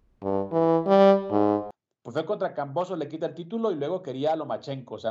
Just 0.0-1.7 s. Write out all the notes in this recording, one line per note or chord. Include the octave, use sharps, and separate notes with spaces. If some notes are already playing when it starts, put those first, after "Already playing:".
G2
E3
G3
G#2